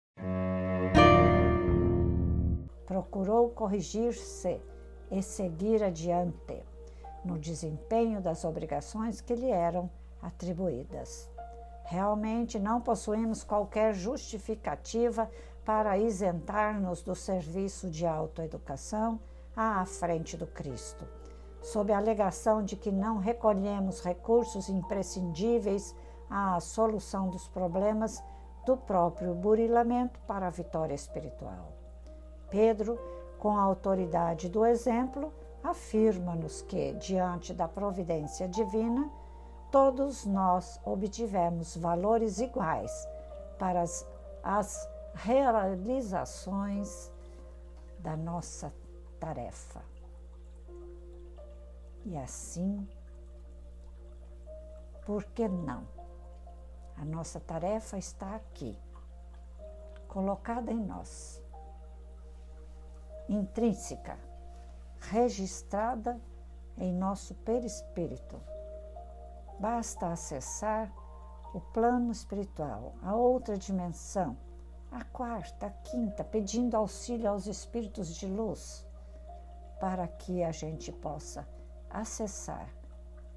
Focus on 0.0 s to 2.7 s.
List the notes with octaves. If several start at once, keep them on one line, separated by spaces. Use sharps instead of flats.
F#2
D#1 D#2 D#4 F4 D5
D1 F2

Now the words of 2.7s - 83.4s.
procurou corrigir-se e seguir adiante no desempenho das obrigações que lhe eram atribuídas. Realmente não possuímos qualquer justificativa para isentar-nos do serviço de autoeducação à frente do Cristo sob a alegação de que não recolhemos recursos imprescindíveis à solução dos problemas do próprio burilamento para a vitória espiritual. Pedro, com a autoridade do exemplo, afirma-nos que, diante da providência divina, todos nós obtivemos valores iguais para as, as realizações da nossa tarefa. E assim, por que não? A nossa tarefa está aqui, colocada em nós, intrínseca, registrada em nosso perispírito. Basta acessar o plano espiritual, a outra dimensão, a quarta, a quinta, pedindo auxílio aos espíritos de luz, para que a gente possa acessar